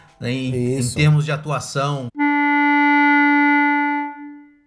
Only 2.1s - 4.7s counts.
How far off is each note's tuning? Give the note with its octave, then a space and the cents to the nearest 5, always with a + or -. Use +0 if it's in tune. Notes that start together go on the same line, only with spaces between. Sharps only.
D4 -20